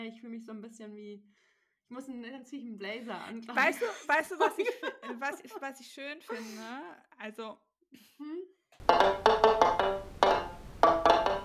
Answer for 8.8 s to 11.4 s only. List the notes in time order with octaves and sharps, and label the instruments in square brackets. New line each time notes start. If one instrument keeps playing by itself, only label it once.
[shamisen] F3
G3
A3
A3
F3
G3
G3
F3
E3
E3
F3
G3